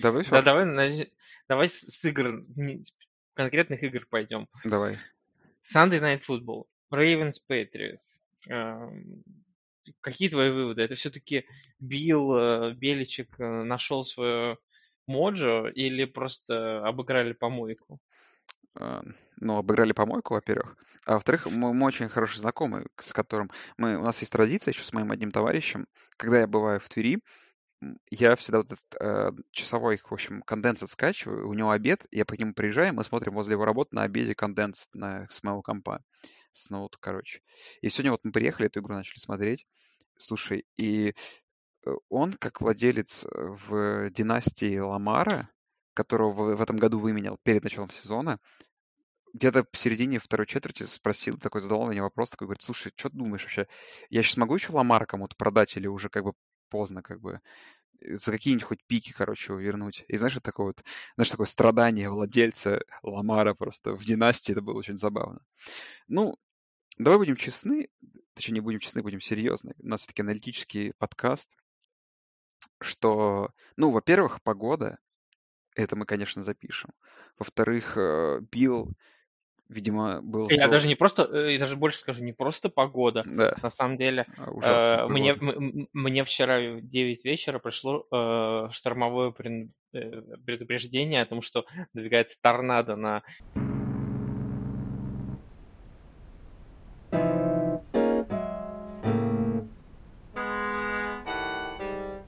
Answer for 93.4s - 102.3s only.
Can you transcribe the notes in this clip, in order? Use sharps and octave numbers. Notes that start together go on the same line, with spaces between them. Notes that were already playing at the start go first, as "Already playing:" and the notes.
C2 A2 C#3
C3 E3 F3 D#4 E5
A#3 C#4 D#4 F4 G#4
F#3 G#3 E5
A2 C#3 A3 A#3
G#3 B3
A2 D#3 G4 F#5
G#2 G3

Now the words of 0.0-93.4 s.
Давай, да, давай, нач... давай с игр, конкретных игр пойдем. Давай. Sunday Night Football, Ravens Patriots. Эм, какие твои выводы? Это все-таки Билл э, Беличек э, нашел свое моджо или просто обыграли помойку? А, ну, обыграли помойку, во-первых. А во-вторых, мы, мы очень хороший знакомый, с которым мы, у нас есть традиция еще с моим одним товарищем. Когда я бываю в Твери, я всегда вот этот э, часовой, в общем, конденсат скачиваю, у него обед, я по нему приезжаю, мы смотрим возле его работы на обеде конденс на, с моего компа. С ноута, короче. И сегодня вот мы приехали, эту игру начали смотреть. Слушай, и э, он, как владелец э, в династии Ламара, которого в, этом году выменял перед началом сезона, где-то в середине второй четверти спросил, такой задал мне вопрос, такой говорит, слушай, что ты думаешь вообще? Я сейчас могу еще Ламара кому-то продать или уже как бы поздно как бы э, за какие-нибудь хоть пики, короче, его вернуть. И знаешь, такое вот, знаешь, такое страдание владельца Ламара просто в династии, это было очень забавно. Ну, давай будем честны, точнее, не будем честны, будем серьезны. У нас все-таки аналитический подкаст, что, ну, во-первых, погода, это мы, конечно, запишем. Во-вторых, э, Билл видимо, был... Я даже не просто, э, я даже больше скажу, не просто погода. Да. На самом деле, а, э, мне, мне вчера в 9 вечера пришло э, штормовое предупреждение о том, что двигается торнадо на